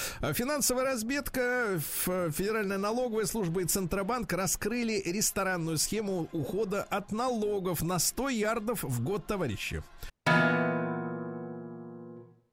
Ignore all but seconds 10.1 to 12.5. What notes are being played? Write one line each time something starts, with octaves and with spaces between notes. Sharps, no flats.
A#2 E3 F#3 B3 D#5